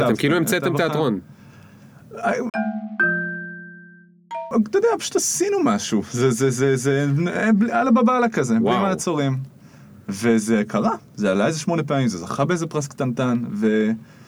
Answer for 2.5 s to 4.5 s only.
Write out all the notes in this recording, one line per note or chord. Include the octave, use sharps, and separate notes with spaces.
G#3 A3 E5
F3 F4 G6
E5 A#5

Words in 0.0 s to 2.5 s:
אתם כאילו עלתה המצאתם בחר. תיאטרון. אה,